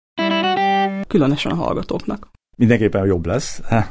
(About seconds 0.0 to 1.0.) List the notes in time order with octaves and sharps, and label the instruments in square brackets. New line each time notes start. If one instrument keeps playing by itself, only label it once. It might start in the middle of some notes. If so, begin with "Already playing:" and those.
[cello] G3 [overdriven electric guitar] E4
[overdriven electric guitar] E4
F#4
[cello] G3 [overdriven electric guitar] G4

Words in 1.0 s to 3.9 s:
Különösen a hallgatóknak mindenképpen jobb lesz,